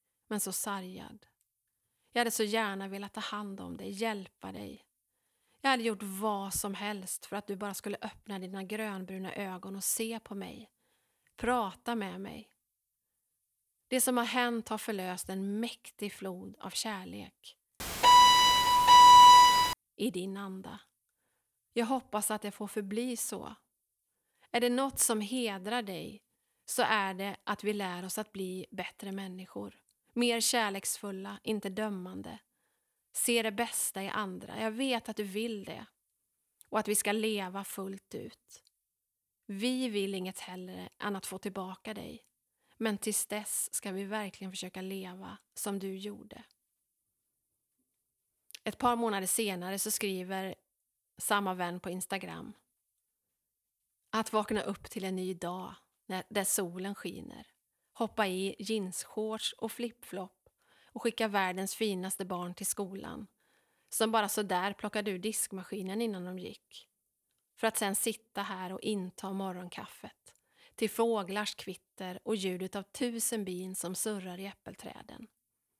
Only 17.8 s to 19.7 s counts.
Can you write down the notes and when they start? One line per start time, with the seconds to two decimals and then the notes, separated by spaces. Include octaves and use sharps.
18.04 B5
18.88 B5